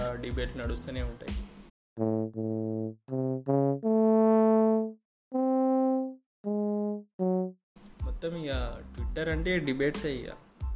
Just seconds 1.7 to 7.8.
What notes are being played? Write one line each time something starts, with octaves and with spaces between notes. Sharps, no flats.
A2
A2
C3
C#3
A3
C4
G#3
F#3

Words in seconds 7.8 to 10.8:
మొత్తం ఇక ట్విట్టర్ అంటే డిబేట్స్ ఇక